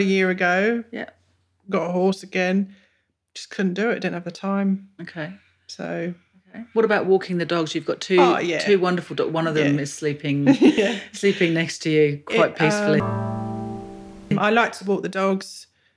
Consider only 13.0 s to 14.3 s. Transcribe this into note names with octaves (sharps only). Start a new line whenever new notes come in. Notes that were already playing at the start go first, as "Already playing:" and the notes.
Already playing: A2 G3 E4 G4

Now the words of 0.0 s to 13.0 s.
year ago. Yeah. Got a horse again. Just couldn't do it. Didn't have the time. Okay. So Okay. What about walking the dogs? You've got two Oh, yeah. two wonderful dogs. One of them Yeah. is sleeping yeah. sleeping next to you quite It, peacefully.